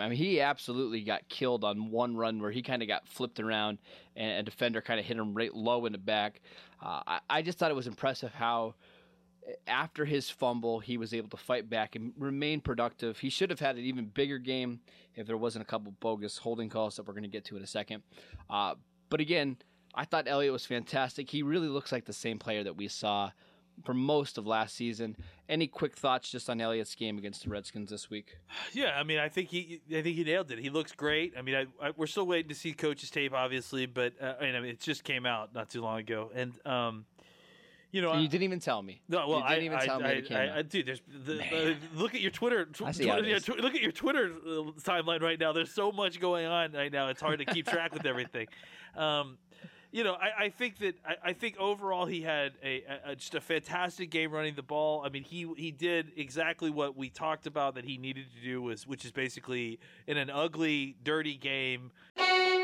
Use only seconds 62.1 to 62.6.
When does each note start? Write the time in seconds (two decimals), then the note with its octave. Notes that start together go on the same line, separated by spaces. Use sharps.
62.20 F#4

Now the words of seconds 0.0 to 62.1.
I mean, he absolutely got killed on one run where he kind of got flipped around and a defender kind of hit him right low in the back. Uh, I, I just thought it was impressive how after his fumble, he was able to fight back and remain productive. He should have had an even bigger game if there wasn't a couple bogus holding calls that we're going to get to in a second. Uh, but again, I thought Elliott was fantastic. He really looks like the same player that we saw for most of last season. Any quick thoughts just on Elliott's game against the Redskins this week? Yeah, I mean, I think he, I think he nailed it. He looks great. I mean, I, I, we're still waiting to see coach's tape, obviously, but uh, I mean, it just came out not too long ago, and um, you know, you I- didn't even tell me. No, well, you didn't even tell me I, it came I, out. I, dude, there's the, uh, look at your Twitter. Tw- I see how it yeah, tw- look at your Twitter uh, timeline right now. There's so much going on right now. It's hard to keep track with everything. Um, you know, I, I think that I, I think overall he had a, a just a fantastic game running the ball. I mean, he he did exactly what we talked about that he needed to do was, which is basically in an ugly, dirty game,